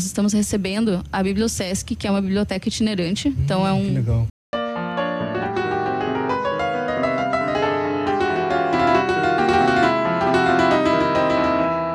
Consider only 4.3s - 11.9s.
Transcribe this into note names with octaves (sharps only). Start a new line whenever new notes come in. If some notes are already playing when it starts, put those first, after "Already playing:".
A#3 D5
F3
D4 C#5
A2
F#4
G3 G4
F#4
D#3
G4
C4 G4
G#4
C3
A#4
G#3 B4
C#5
D#3
F5
B3
D#5
C3
E5
G3 F5
E5
D3
D#5
G#4
G2 A4
G2
G#3 G4
F#4
E3
F#4
C#4 F4
C3 E4
F4
E4
G3 F#4
F#4
D#3
F4
A#3 G4
F#4
G4
C3
F#4
F4
G#3 E4
F3
G4
C3
F#4
C3 F4
E4
G3 D#4
E4
D#3
E4
C4 D#4
E4
D#2
E4
E3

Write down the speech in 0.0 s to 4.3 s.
estamos recebendo a Bibliosesc, que é uma biblioteca itinerante. então é um,